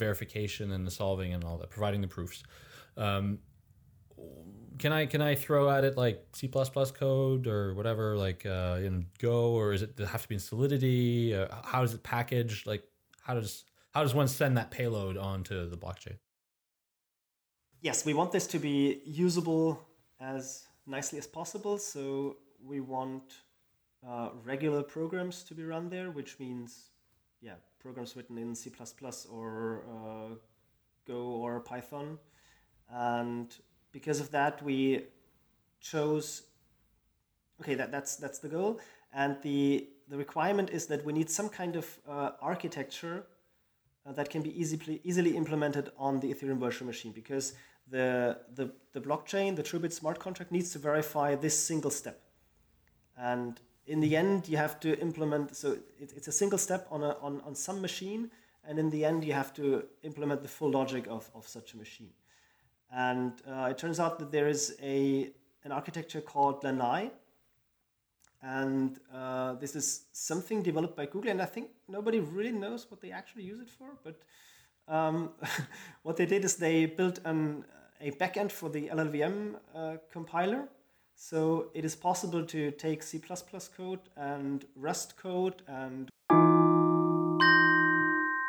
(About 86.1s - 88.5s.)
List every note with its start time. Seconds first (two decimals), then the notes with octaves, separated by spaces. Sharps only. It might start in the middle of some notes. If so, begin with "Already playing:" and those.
86.30 E3 D#4 F4 G#5 D6
87.40 C6 G6 A#6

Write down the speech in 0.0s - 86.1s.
verification and the solving and all that providing the proofs um, can I can I throw at it like C code or whatever like uh, in Go or is it does it have to be in Solidity? Uh, how is it packaged? Like how does how does one send that payload onto the blockchain? Yes, we want this to be usable as nicely as possible. So we want uh, regular programs to be run there, which means, yeah, programs written in C++ or uh, Go or Python. And because of that, we chose, okay, that, that's, that's the goal. And the, the requirement is that we need some kind of uh, architecture uh, that can be easily, easily implemented on the Ethereum virtual machine because the, the, the blockchain, the TrueBit smart contract, needs to verify this single step. And in the end, you have to implement, so it, it's a single step on, a, on, on some machine, and in the end, you have to implement the full logic of, of such a machine. And uh, it turns out that there is a, an architecture called Lanai, and uh, this is something developed by Google, and I think nobody really knows what they actually use it for, but um, what they did is they built an, a backend for the LLVM uh, compiler. So it is possible to take C++ code and Rust code and